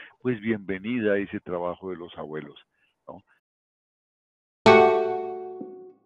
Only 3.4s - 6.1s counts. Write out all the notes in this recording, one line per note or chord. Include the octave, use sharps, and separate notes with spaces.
A3 F#4 G4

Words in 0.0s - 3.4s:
pues bienvenida a ese trabajo de los abuelos. ¿no?